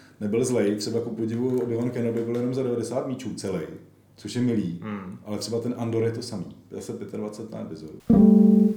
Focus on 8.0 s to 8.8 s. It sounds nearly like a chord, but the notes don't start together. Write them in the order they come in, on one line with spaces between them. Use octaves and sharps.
A#3 G3 A3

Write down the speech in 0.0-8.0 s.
nebyl zlej, třeba ku podivu Obi-Wan Kenobi byl jenom za 90 míčů celý, což je milý, Hmm, ale třeba ten Andor je to samý, zase 25 na epizodu,